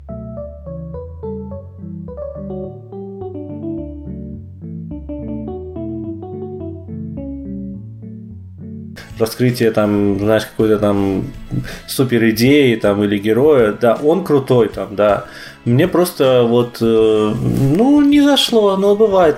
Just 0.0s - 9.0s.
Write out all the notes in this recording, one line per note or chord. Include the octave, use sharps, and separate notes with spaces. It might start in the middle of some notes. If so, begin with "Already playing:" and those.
Already playing: C#2
B2 F#3 A3 E5
D2 D5
C#3 E3 C#5
E2 B4
C#3 G3 A4
F#2 C#5
E3 G3
D2 B4
D5
C#5
D3 G3 D5
F#4
A2 F#4
G3 G4
G2 F#4
D4
D3 A3 D4
E4
D2 D4
C#3 F#3 A3
F#2
E3 A3
C#2 D4
D4
B2 A3
D4
E2 F#4
B2 A3 E4
G2 E4
F#4
D3 A3
F#4
F#2 E4
C#3 E3 A3
C#2 C#4
B2 G3
A2
F#3 A3
F#2
D3 F#3 A3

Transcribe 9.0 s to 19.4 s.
раскрытие там, знаешь, какой-то там супер идеи там или героя. Да, он крутой там, да. Мне просто вот, э, ну, не зашло, ну, бывает.